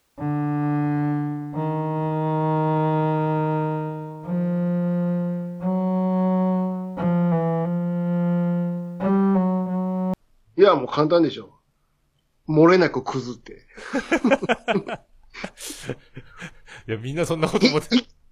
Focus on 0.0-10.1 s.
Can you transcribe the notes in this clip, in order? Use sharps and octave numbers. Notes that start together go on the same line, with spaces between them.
D3
D#3
F3
F#3
F3
E3
F3
G3
F#3
F#3